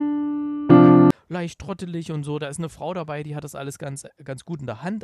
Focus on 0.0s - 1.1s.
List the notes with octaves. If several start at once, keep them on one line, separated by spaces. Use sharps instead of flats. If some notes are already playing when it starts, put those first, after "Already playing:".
Already playing: D4
C3 F3 D4 F4